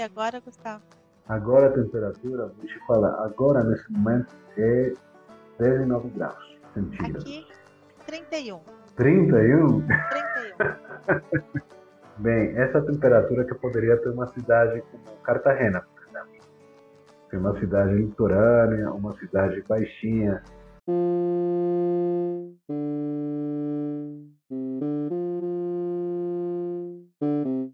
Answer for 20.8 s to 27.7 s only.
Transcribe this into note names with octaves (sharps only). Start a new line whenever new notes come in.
F3
D3
C3
D3
F3
F3
D3
C3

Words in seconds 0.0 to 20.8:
agora, Gustavo? Agora a temperatura, vou te falar, agora nesse momento é 19 graus Aqui, 31. 31? 31. Bem, essa temperatura que poderia ter uma cidade como Cartagena, por exemplo. Tem uma cidade litorânea, uma cidade baixinha,